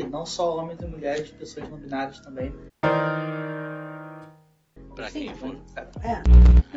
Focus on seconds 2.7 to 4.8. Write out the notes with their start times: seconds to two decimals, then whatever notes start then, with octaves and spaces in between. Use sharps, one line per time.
2.83 D#3 E3 D#4 A#4 C5 D5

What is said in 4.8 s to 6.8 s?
Pra Sim. quem for. É.